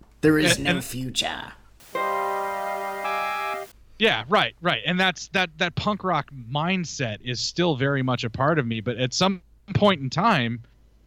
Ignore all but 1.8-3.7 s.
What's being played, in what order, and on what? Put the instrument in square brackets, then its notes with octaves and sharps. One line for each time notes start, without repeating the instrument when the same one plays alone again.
[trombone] G3 [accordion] G4 D#5 F5 [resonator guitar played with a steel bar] C5
[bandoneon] G#5 D6 E6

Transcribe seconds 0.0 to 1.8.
There is And- no and- future.